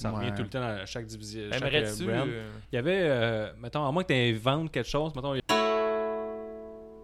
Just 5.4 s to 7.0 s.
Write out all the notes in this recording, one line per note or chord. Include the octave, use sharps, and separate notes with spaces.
A3 E4 F#4 C#5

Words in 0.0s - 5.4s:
ça Ouais. revient tout le temps dans chaque division, euh, Aimerais-tu, brand. euh, Il y avait euh, mettons à moins que tu inventes quelque chose, mettons il